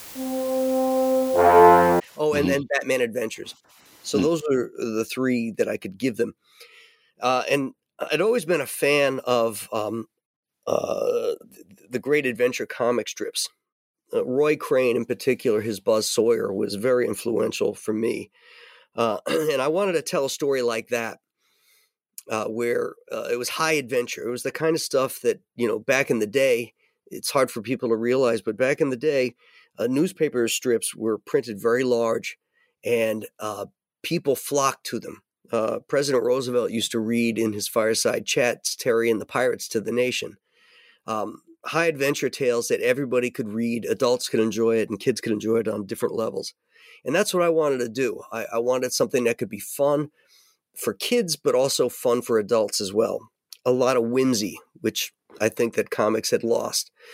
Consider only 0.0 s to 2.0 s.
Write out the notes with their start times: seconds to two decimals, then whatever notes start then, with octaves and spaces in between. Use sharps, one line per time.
0.16 C4
1.34 F2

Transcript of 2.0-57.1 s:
Oh, and mm-hmm. then Batman Adventures. So mm-hmm. those are the three that I could give them. Uh, and I'd always been a fan of um, uh, the great adventure comic strips. Uh, Roy Crane, in particular, his Buzz Sawyer was very influential for me. Uh, and I wanted to tell a story like that, uh, where uh, it was high adventure. It was the kind of stuff that, you know, back in the day, it's hard for people to realize, but back in the day, newspaper strips were printed very large and people flocked to them. President Roosevelt used to read in his fireside chats Terry and the Pirates to the Nation um, high adventure tales that everybody could read, adults could enjoy it, and kids could enjoy it on different levels. And that's what I wanted to do. I, I wanted something that could be fun for kids, but also fun for adults as well. A lot of whimsy, which I think that comics had lost,